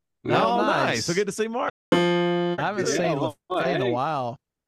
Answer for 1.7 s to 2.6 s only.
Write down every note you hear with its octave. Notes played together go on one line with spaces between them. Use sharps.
F3